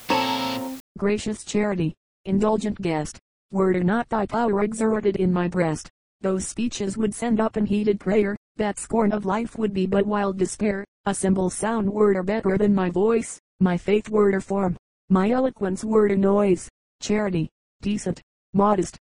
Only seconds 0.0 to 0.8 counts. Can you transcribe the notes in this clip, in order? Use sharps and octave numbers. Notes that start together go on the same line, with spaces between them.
A#2 F3 C4 E4 A4 C#5 A#5 E7